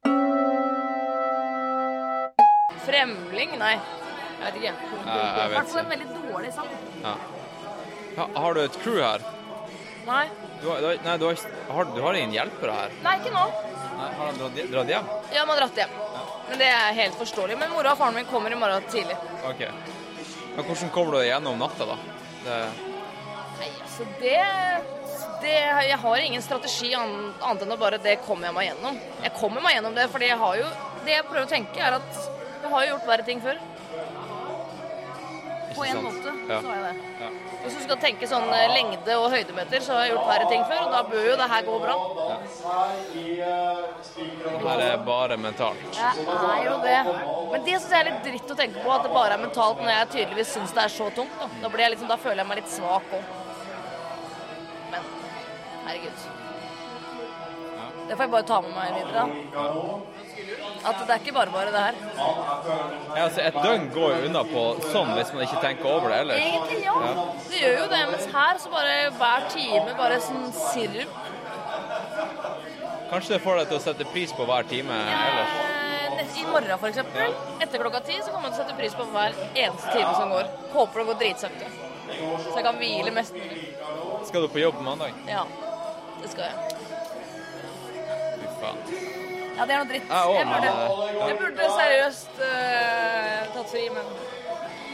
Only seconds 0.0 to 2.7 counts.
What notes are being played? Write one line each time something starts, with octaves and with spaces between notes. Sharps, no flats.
C4 C#4 E5
G#5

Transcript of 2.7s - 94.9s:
'Fremling'? Nei. Jeg vet ikke. I hvert fall en veldig dårlig sang. Ja. Ha, har du et crew her? Nei. Du har, du har, nei, du har, har, du har ingen hjelpere her? Nei, ikke nå. Nei, har han dratt, dratt hjem? Ja, han har dratt hjem. Men det er helt forståelig. Men mora og faren min kommer i morgen tidlig. Ok. Men hvordan kommer du deg gjennom natta, da? Det, Nei, altså det, det Jeg har ingen strategi annet enn å bare Det kommer jeg meg gjennom. Jeg kommer meg gjennom det, fordi jeg har jo Det jeg prøver å tenke, er at jeg har jo gjort verre ting før. På en måte så har jeg det. Ja. Hvis du skal tenke sånn eh, lengde og høydemeter, så har jeg gjort færre ting før, og da bør jo det her gå bra. det her er bare mentalt. Det er jo det. Men det syns jeg er litt dritt å tenke på, at det bare er mentalt når jeg tydeligvis syns det er så tungt. Da, da, blir jeg liksom, da føler jeg meg litt svak òg. Men herregud. Det får jeg bare ta med meg videre. da. At det er ikke bare bare, det her. Ja, altså, et døgn går jo unna på sånn hvis man ikke tenker over det ellers. Egentlig ja. Det gjør jo det, mens her så bare hver time bare sånn sirup. Kanskje det får deg til å sette pris på hver time ellers. Eh, I morgen for eksempel, etter klokka ti, så kommer man til å sette pris på hver eneste time som går. Håper det går dritsakte. Så jeg kan hvile mest mulig. Skal du på jobb mandag? Ja, det skal jeg. Fy faen. Ja, det er noe dritt. Jeg, Jeg burde, jeg burde seriøst uh, tatt fri, men